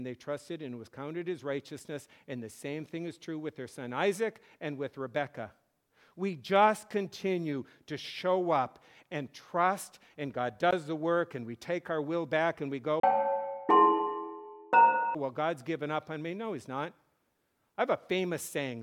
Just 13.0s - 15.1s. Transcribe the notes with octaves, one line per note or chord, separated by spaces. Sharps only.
C#5 G5 A5
E4 G#4 A5 C6
C5 A#5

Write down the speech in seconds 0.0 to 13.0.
they trusted and it was counted as righteousness. And the same thing is true with their son Isaac and with Rebekah. We just continue to show up and trust, and God does the work, and we take our will back and we go,